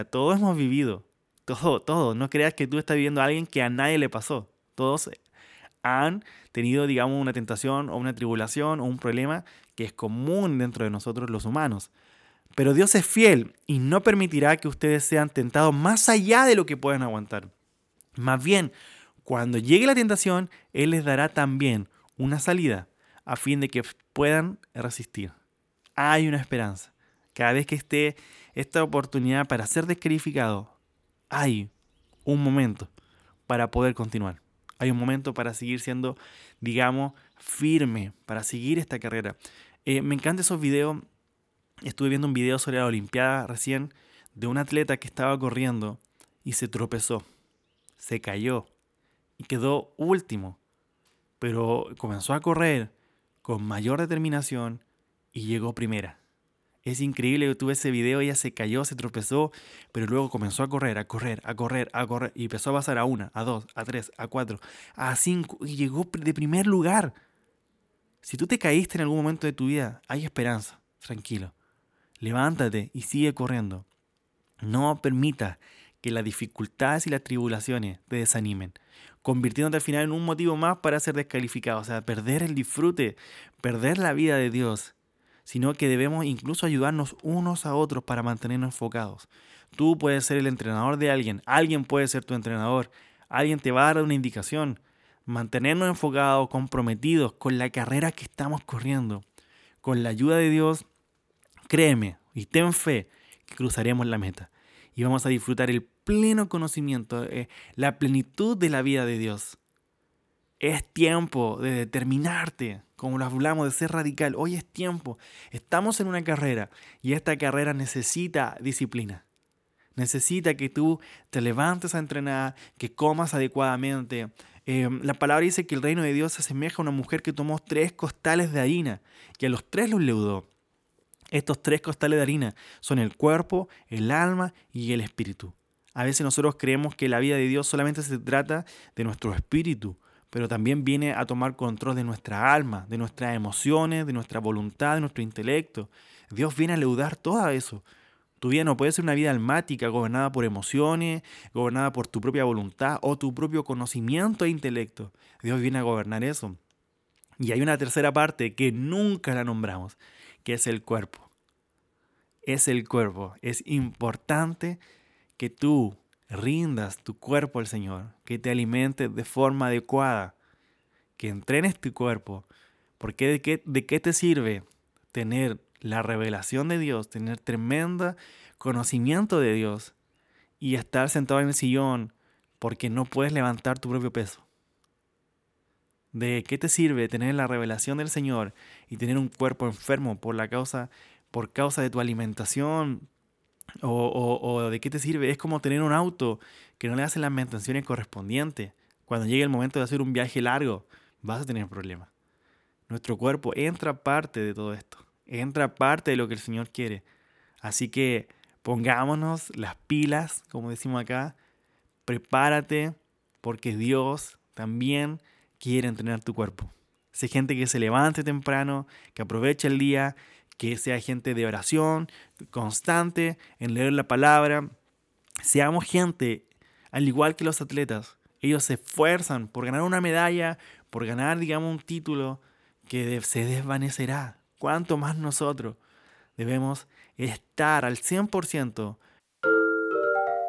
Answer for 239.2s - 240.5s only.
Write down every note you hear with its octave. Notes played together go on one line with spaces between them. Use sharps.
E4 A4 C5 F6
G4 A#4 D5 E6
F6
G5
F5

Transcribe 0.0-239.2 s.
todos hemos vivido. Todo, todo. No creas que tú estás viviendo a alguien que a nadie le pasó. Todos han tenido, digamos, una tentación o una tribulación o un problema que es común dentro de nosotros los humanos. Pero Dios es fiel y no permitirá que ustedes sean tentados más allá de lo que puedan aguantar. Más bien, cuando llegue la tentación, Él les dará también una salida a fin de que puedan resistir. Hay una esperanza. Cada vez que esté esta oportunidad para ser descalificado, hay un momento para poder continuar. Hay un momento para seguir siendo, digamos, firme, para seguir esta carrera. Eh, me encantan esos videos. Estuve viendo un video sobre la Olimpiada recién de un atleta que estaba corriendo y se tropezó, se cayó y quedó último. Pero comenzó a correr con mayor determinación y llegó primera. Es increíble que tuve ese video, ella se cayó, se tropezó, pero luego comenzó a correr, a correr, a correr, a correr, y empezó a pasar a una, a dos, a tres, a cuatro, a cinco, y llegó de primer lugar. Si tú te caíste en algún momento de tu vida, hay esperanza, tranquilo. Levántate y sigue corriendo. No permita que las dificultades y las tribulaciones te desanimen, convirtiéndote al final en un motivo más para ser descalificado, o sea, perder el disfrute, perder la vida de Dios sino que debemos incluso ayudarnos unos a otros para mantenernos enfocados. Tú puedes ser el entrenador de alguien, alguien puede ser tu entrenador, alguien te va a dar una indicación. Mantenernos enfocados, comprometidos con la carrera que estamos corriendo. Con la ayuda de Dios, créeme y ten fe que cruzaremos la meta y vamos a disfrutar el pleno conocimiento, eh, la plenitud de la vida de Dios. Es tiempo de determinarte, como lo hablamos, de ser radical. Hoy es tiempo. Estamos en una carrera y esta carrera necesita disciplina. Necesita que tú te levantes a entrenar, que comas adecuadamente. Eh, la palabra dice que el reino de Dios se asemeja a una mujer que tomó tres costales de harina y a los tres los leudó. Estos tres costales de harina son el cuerpo, el alma y el espíritu. A veces nosotros creemos que la vida de Dios solamente se trata de nuestro espíritu, pero también viene a tomar control de nuestra alma, de nuestras emociones, de nuestra voluntad, de nuestro intelecto. Dios viene a leudar todo eso. Tu vida no puede ser una vida almática, gobernada por emociones, gobernada por tu propia voluntad o tu propio conocimiento e intelecto. Dios viene a gobernar eso. Y hay una tercera parte que nunca la nombramos, que es el cuerpo. Es el cuerpo. Es importante que tú rindas tu cuerpo al Señor, que te alimentes de forma adecuada, que entrenes tu cuerpo. Porque de qué, de qué te sirve tener la revelación de Dios, tener tremendo conocimiento de Dios y estar sentado en el sillón porque no puedes levantar tu propio peso? ¿De qué te sirve tener la revelación del Señor y tener un cuerpo enfermo por la causa, por causa de tu alimentación? O, o, de qué te sirve? Es como tener un auto que no le hacen las mantenciones correspondientes. Cuando llegue el momento de hacer un viaje largo, vas a tener problemas. Nuestro cuerpo entra parte de todo esto. Entra parte de lo que el Señor quiere. Así que pongámonos las pilas, como decimos acá. Prepárate, porque Dios también quiere entrenar tu cuerpo. Sé gente que se levante temprano, que aproveche el día, que sea gente de oración, constante en leer la palabra. Seamos gente, al igual que los atletas, ellos se esfuerzan por ganar una medalla, por ganar, digamos, un título que se desvanecerá. ¿Cuánto más nosotros debemos estar al 100%